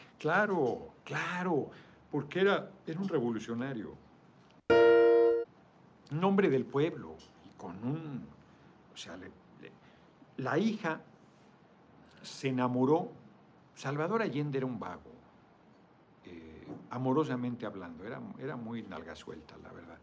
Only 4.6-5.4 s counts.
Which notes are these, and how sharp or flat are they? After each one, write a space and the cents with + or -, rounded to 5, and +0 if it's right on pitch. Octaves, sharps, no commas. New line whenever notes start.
F4 -40 A#4 +0 D5 +0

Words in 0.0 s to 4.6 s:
Claro, claro, porque era, era un revolucionario